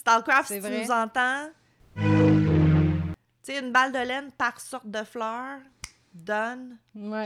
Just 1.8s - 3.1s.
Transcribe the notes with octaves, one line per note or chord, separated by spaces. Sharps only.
G#2 D#3 B4
F2 D#3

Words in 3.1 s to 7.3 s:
tu sais, une balle de laine par sorte de fleur, donne, Ouais.